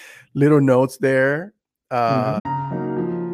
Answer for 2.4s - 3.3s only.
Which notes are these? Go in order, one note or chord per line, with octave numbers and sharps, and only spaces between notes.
C#3 A#5
F#3 A#3 D#4
F3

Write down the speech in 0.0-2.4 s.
little notes there Mm-hmm.